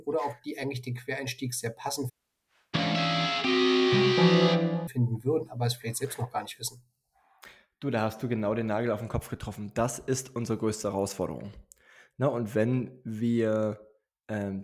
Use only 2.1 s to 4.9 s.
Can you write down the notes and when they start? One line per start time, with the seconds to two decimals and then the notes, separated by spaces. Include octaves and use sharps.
2.75 C2 G#2 E3 C#4 D4 F5
2.96 G#4 E5
3.44 C4 F#4 G4 D#5
3.92 C3 G3 G#3
4.17 E3 F3 D4 E4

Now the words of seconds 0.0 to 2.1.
oder auch die eigentlich den Quereinstieg sehr passend